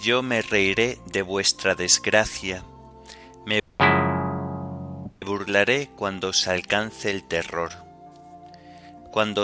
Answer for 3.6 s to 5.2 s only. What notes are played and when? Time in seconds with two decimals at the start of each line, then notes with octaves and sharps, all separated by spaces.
3.80 F#2 C#3 F3 G#3 E4